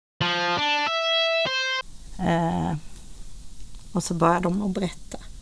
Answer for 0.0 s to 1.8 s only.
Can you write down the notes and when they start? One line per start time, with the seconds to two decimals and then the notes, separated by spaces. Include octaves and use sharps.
0.21 F3
0.57 D4
0.86 E5
1.46 C5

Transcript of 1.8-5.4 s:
Eh, och så börjar de att berätta.